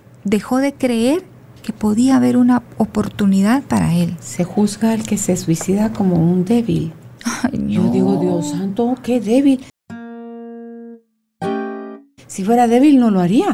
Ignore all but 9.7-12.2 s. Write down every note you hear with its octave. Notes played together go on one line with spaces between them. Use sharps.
A#3
A3 C#4 G4 B4 D#5 G5